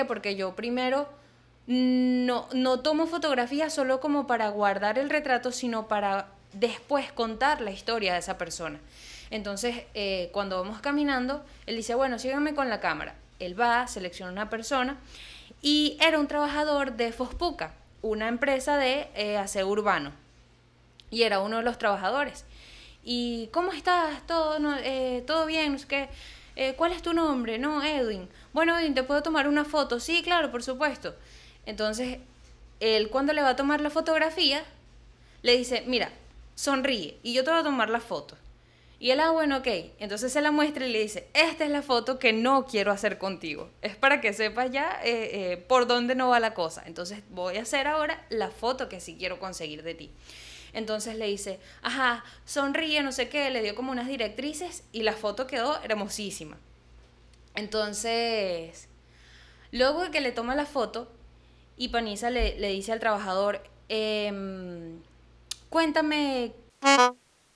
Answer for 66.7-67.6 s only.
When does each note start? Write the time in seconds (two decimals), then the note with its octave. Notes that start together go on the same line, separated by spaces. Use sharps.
66.85 C#4
66.97 B3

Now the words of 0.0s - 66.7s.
Porque yo primero no, no tomo fotografías solo como para guardar el retrato, sino para después contar la historia de esa persona. Entonces, eh, cuando vamos caminando, él dice, bueno, síganme con la cámara. Él va, selecciona una persona y era un trabajador de Fospuca, una empresa de eh, aseo urbano. Y era uno de los trabajadores. ¿Y cómo estás? ¿Todo, no- eh, ¿todo bien? No qué. Eh, ¿Cuál es tu nombre? No, Edwin. Bueno, Edwin, ¿te puedo tomar una foto? Sí, claro, por supuesto. Entonces, él cuando le va a tomar la fotografía, le dice, mira, sonríe y yo te voy a tomar la foto. Y él, ah, bueno, ok. Entonces se la muestra y le dice, esta es la foto que no quiero hacer contigo. Es para que sepas ya eh, eh, por dónde no va la cosa. Entonces voy a hacer ahora la foto que sí quiero conseguir de ti. Entonces le dice, ajá, sonríe, no sé qué, le dio como unas directrices y la foto quedó hermosísima. Entonces, luego de que le toma la foto, Ipaniza le, le dice al trabajador, em, cuéntame